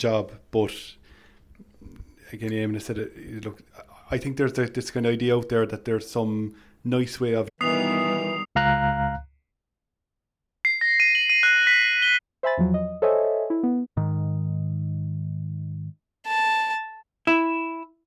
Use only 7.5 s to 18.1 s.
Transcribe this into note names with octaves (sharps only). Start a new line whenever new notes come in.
B2 D#3 E3 G3 B3 D#6 C7 F7
C#2 F5 A#5 F#6
C7
A#6
D#7
F#7
D#7
F#6
B6
G7
C5 E5 G#5 B5 A6
E2 F3 F#3
D#5
A4 C5 C#5 D#5 E5 G#5
E4
B3
G#2 D#3
A5
E4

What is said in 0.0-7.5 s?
job, but again, Eamon said it. Look, I think there's this kind of idea out there that there's some nice way of